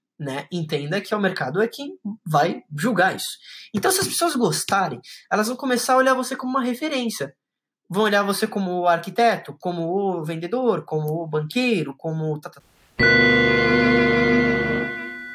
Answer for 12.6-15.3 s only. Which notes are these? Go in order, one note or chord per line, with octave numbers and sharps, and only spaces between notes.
D2 B2 B3 F4 A#4 F#6 B6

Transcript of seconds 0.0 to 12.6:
né, entenda que é o mercado é quem vai julgar isso. Então, se as pessoas gostarem, elas vão começar a olhar você como uma referência vão olhar você como o arquiteto, como o vendedor, como o banqueiro, como tá, tá,